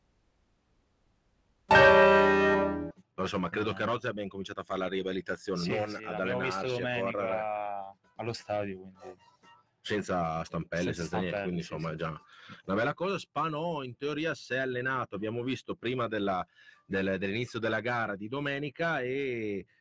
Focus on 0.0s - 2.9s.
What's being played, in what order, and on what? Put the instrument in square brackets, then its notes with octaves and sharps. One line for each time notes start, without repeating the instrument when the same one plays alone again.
[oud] E2 D4 C#5 [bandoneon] G3 [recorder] D#5 [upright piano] A5 G6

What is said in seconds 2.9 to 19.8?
Però insomma, credo che Rozzi abbia incominciato a fare la riabilitazione, Sì, non sì, ad l'abbiamo visto allenarsi, a correre. domenica allo stadio, quindi senza stampelle, Senza senza, niente, stampelle, quindi sì, insomma sì. è già una bella cosa. Spano in teoria si è allenato, abbiamo visto prima della- del- dell'inizio della gara di domenica e